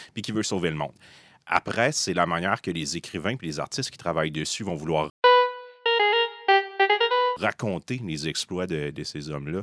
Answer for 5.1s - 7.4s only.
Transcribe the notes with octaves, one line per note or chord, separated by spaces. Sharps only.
B4
A#4
G#4
A#4
G4
G4
G#4
A#4
B4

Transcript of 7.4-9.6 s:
raconter les exploits de, de ces hommes-là.